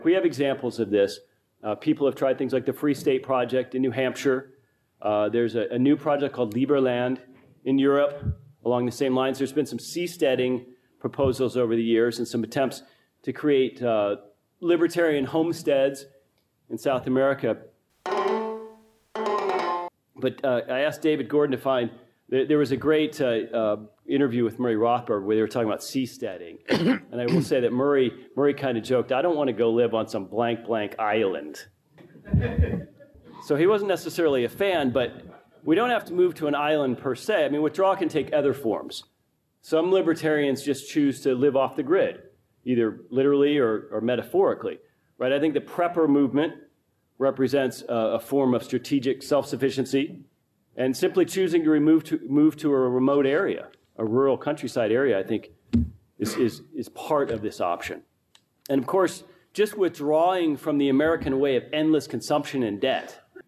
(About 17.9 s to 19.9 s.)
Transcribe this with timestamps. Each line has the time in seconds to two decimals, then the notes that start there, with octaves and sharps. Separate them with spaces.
18.06 F#3
18.12 G#3
18.17 G3
18.28 A3
19.15 A3
19.26 G#3
19.38 G3
19.49 F#3
19.59 F3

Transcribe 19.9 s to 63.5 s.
But uh, I asked David Gordon to find, there was a great uh, uh, interview with Murray Rothbard where they were talking about seasteading. and I will say that Murray, Murray kind of joked, I don't want to go live on some blank, blank island. so he wasn't necessarily a fan, but we don't have to move to an island per se. I mean, withdrawal can take other forms. Some libertarians just choose to live off the grid, either literally or, or metaphorically. Right? I think the prepper movement represents a, a form of strategic self-sufficiency and simply choosing to remove to move to a remote area, a rural countryside area, I think is, is, is part of this option. And of course, just withdrawing from the American way of endless consumption and debt,